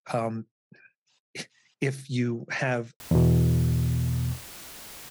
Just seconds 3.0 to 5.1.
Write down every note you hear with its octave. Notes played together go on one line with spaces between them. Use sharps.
E2 B2